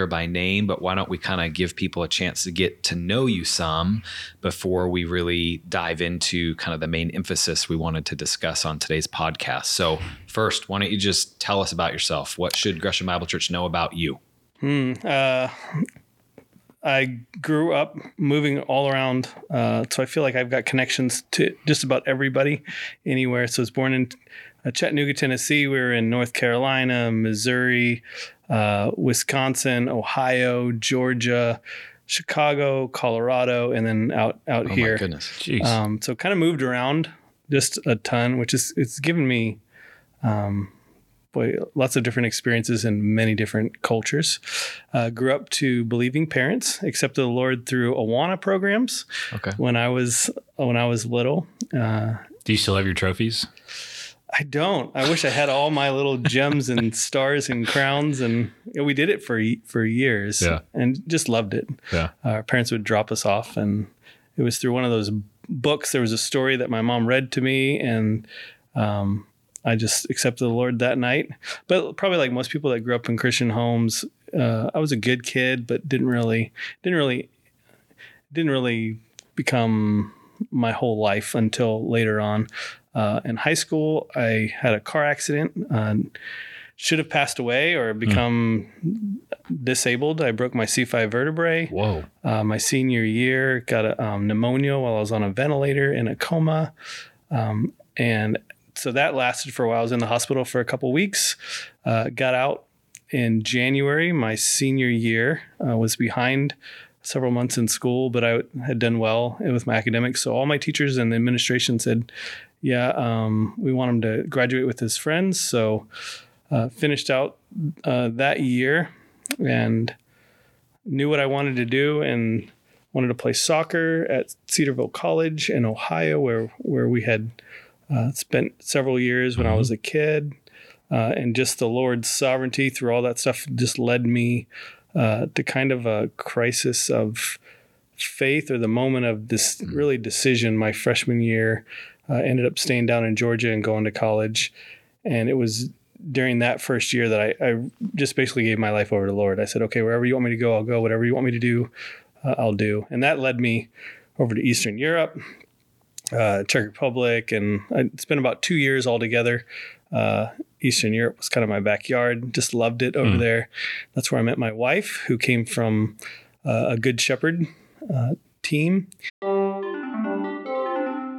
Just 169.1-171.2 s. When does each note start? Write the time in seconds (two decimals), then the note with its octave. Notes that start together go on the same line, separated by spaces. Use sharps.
169.22 G3 G4
169.63 F4
169.74 D4
169.83 C4
169.94 A3
170.04 G3 D4
170.24 G4
170.45 C4 A4
170.55 G4
170.66 F4
170.76 D4
170.86 C4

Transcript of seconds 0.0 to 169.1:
or by name, but why don't we kind of give people a chance to get to know you some before we really dive into kind of the main emphasis we wanted to discuss on today's podcast? So, first, why don't you just tell us about yourself? What should Gresham Bible Church know about you? Hmm. Uh, I grew up moving all around, uh, so I feel like I've got connections to just about everybody anywhere. So I was born in uh, Chattanooga, Tennessee. We were in North Carolina, Missouri, uh, Wisconsin, Ohio, Georgia, Chicago, Colorado, and then out out Oh here. my goodness. Jeez. Um, so kind of moved around just a ton, which is it's given me, um, boy, lots of different experiences in many different cultures. Uh, grew up to believing parents, accepted the Lord through Awana programs Okay. when I was when I was little. Uh, Do you still have your trophies? I don't. I wish I had all my little gems and stars and crowns, and we did it for for years, Yeah. and just loved it. Yeah. Our parents would drop us off, and it was through one of those books. There was a story that my mom read to me, and um, I just accepted the Lord that night. But probably like most people that grew up in Christian homes, uh, I was a good kid, but didn't really didn't really didn't really become my whole life until later on. Uh, in high school, I had a car accident. Uh, should have passed away or become disabled. I broke my C5 vertebrae. Whoa. Uh, my senior year, got a um, pneumonia while I was on a ventilator in a coma. Um, and so that lasted for a while. I was in the hospital for a couple weeks. Uh, got out in January. My senior year uh, was behind several months in school, but I had done well with my academics. So all my teachers and the administration said, "Yeah, um, we want him to graduate with his friends." So uh, finished out uh, that year and knew what I wanted to do and wanted to play soccer at Cedarville College in Ohio, where where we had uh, spent several years when I was a kid. Uh, and just the Lord's sovereignty through all that stuff just led me uh, to kind of a crisis of faith or the moment of this really decision my freshman year. Uh, ended up staying down in Georgia and going to college. And it was during that first year that I, I just basically gave my life over to the Lord. I said, okay, wherever you want me to go, I'll go. Whatever you want me to do, uh, I'll do. And that led me over to Eastern Europe, uh, Czech Republic, and I spent about two years altogether. Uh, Eastern Europe was kind of my backyard. Just loved it over there. That's where I met my wife, who came from uh, a Good Shepherd uh, team,